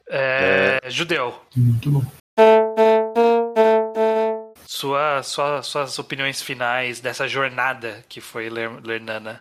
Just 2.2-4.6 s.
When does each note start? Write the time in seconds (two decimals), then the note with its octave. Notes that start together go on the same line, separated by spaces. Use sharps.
2.38 A3
2.77 A3
3.17 A#3
3.56 A3
3.96 A3